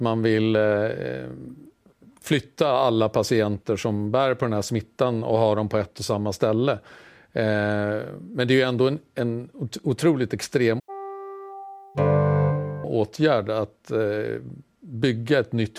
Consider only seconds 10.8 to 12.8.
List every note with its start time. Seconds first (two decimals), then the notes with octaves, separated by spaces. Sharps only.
10.89 G4
11.98 G2 D3 C5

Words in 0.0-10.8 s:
man vill eh, flytta alla patienter som bär på den här smittan och ha dem på ett och samma ställe. Eh, men det är ju ändå en, en otroligt extrem